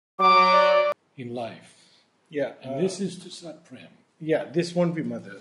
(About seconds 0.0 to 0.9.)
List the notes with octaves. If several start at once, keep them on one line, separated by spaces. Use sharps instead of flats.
F#3 D6
D5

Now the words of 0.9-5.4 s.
in life. Yeah. And uh, this is to Satprem. Yeah, this won't be mother.